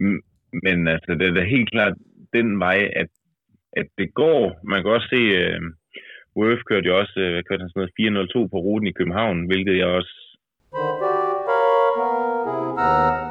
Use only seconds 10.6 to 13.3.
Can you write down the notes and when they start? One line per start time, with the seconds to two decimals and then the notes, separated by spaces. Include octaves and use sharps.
10.74 D3 D#3 C5 B5
11.01 F#4 G4 D5
11.48 A#4 C#5 F5 B5
11.96 A#3 B3 A#4
12.45 C3 E4 G#4
12.77 D#2 B3 F#5 A#5 E6 F6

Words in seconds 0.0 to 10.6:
men altså, det er da helt klart den vej, at, at det går. Man kan også se, øh, Worth kørte jo også øh, kørte sådan noget 402 på ruten i København, hvilket jeg også,